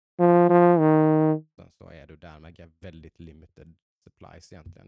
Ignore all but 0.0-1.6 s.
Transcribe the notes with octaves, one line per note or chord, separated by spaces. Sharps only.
F3
F3
D#3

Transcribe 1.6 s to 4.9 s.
sen så är du där med väldigt limited supplies egentligen.